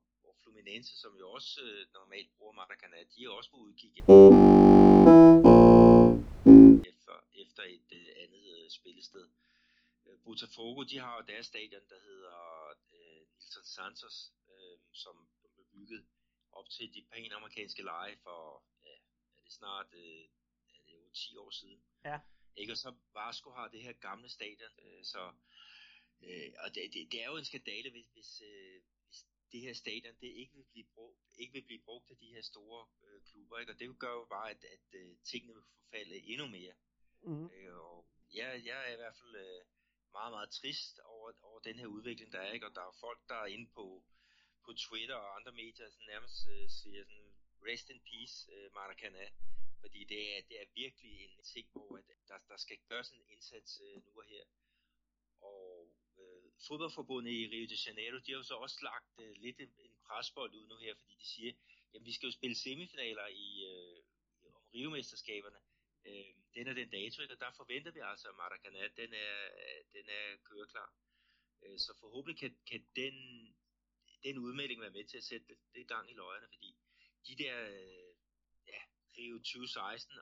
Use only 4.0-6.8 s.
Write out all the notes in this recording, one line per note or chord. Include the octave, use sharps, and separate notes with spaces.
G2
G1
E3
A#1
A1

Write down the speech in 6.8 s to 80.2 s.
efter, efter et øh, andet øh, spillested. Øh, Botafogo, de har jo deres stadion, der hedder øh, Nilton Santos, øh, som blev bygget op til de pæne amerikanske lege for, ja, er det snart, øh, er det jo 10 år siden. Ja. Ikke? Og så Vasco har det her gamle stadion, øh, så øh, og det, det, det er jo en skandale, hvis, hvis, øh, det her stadion det ikke vil blive brugt, ikke vil blive brugt af de her store øh, klubber, ikke? og det gør jo bare, at, at øh, tingene vil forfalde endnu mere. Mm. Øh, og jeg, jeg er i hvert fald øh, meget, meget trist over, over den her udvikling, der er, ikke? og der er folk, der er inde på, på Twitter og andre medier, som nærmest øh, siger sådan, rest in peace, øh, Maracanã, fordi det er, det er virkelig en ting, hvor at der, der skal gøres en indsats øh, nu og her. Og øh, fodboldforbundet i Rio de Janeiro, de har jo så også lagt øh, lidt en, en presbold ud nu her, fordi de siger, jamen vi skal jo spille semifinaler i øh, om Rio-mesterskaberne. Øh, den er den dato, ikke? og der forventer vi altså, at Maracanã, den er, den er køreklar. Øh, så forhåbentlig kan, kan den, den udmelding være med til at sætte det, gang i løjerne, fordi de der øh, ja, Rio 2016